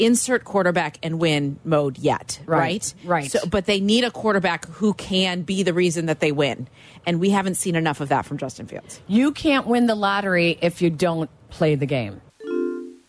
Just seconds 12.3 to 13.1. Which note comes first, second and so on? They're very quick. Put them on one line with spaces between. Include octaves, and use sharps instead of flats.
A4 D4 F4 C4 G4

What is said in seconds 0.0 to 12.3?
insert quarterback and win mode yet, Right, right? right. So, but they need a quarterback who can be the reason that they win, and we haven't seen enough of that from Justin Fields. You can't win the lottery if you don't play the game.